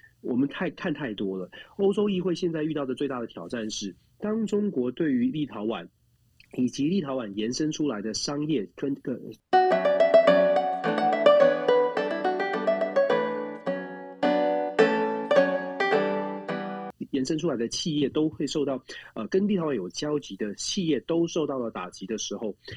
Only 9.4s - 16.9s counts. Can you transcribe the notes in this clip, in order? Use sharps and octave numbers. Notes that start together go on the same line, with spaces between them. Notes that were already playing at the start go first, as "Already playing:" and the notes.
F#4
F#3 C#4 E5
D5
E5
E5
F#3 C#4 D5
F#5
E3 A3 D4
F#5
E5
D5
E3 B3 D4 C#5
B4
G3 D4 A4
E4
F#4
G4
G3 B3 D4 A4
E5
E5
C#5
E3 A3 D4 B4
F#3 C#4
F#3 B3 D4
E3 A3 C#4 A4
D5
F#3 C#4 C#5
G4
E3 G3 D4 A4
E3 G3 B3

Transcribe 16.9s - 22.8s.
延伸出来的企业都会受到呃跟立陶宛有交集的企业都受到了打击的时候，